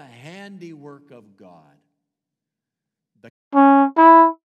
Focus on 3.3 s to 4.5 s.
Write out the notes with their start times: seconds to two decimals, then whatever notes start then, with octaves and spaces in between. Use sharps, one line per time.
3.55 C#4
3.98 E4